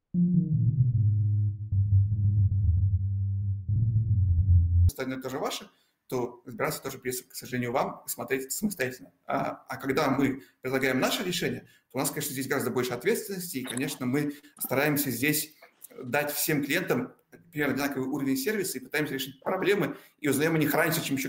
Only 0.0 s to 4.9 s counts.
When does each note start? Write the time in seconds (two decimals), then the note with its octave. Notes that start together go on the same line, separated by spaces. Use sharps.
0.14 F3
0.34 D#3
0.53 A#2
0.66 B2
0.80 B2
0.93 G#2
1.72 G2
1.92 G2
2.12 G#2
2.24 G#2
2.37 G2
2.51 G2
2.64 E2
2.77 G2
3.69 G#2
3.76 A#2
3.82 A2
3.96 A2
4.08 F#2
4.29 F2
4.38 F#2
4.48 F2